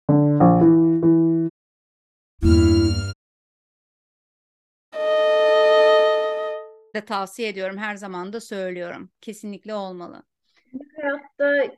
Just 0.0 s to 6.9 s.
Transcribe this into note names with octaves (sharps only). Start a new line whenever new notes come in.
D3
A#1
E3
E3
E2 G2 A#3 E4 F6
A4 D#5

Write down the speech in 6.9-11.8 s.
de tavsiye ediyorum. Her zaman da söylüyorum. Kesinlikle olmalı hayatta